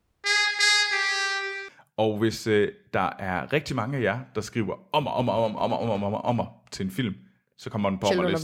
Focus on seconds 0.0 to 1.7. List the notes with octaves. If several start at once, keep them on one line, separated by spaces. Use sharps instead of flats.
G#4
G#4
G4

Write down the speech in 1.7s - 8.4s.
Og hvis øh, der er rigtig mange af jer, der skriver om og om og om og om og om og om, om, om til en film, så kommer den på Children of.